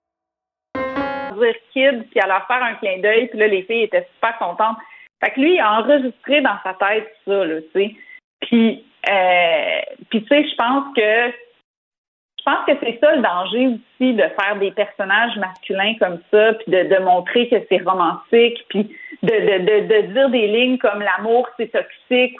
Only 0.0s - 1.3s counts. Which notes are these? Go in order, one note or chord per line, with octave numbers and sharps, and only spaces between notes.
C4
C#4